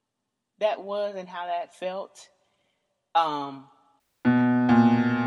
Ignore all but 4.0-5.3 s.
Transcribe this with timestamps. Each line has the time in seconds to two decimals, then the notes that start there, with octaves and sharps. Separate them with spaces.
4.25 B2
4.69 A#2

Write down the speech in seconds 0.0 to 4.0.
that was and how that felt. Um,